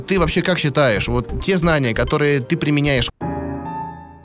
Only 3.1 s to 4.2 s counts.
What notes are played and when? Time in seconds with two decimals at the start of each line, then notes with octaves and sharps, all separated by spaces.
3.21 E2 C#3 E3 G3 G#5
3.65 A5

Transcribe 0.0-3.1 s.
ты вообще как считаешь, вот те знания, которые ты применяешь